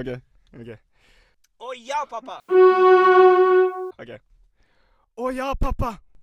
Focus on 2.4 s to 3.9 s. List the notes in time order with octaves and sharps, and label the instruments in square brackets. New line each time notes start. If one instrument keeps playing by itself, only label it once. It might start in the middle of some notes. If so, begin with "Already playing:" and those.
[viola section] F#4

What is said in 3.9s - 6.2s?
ok. Å ja, pappa!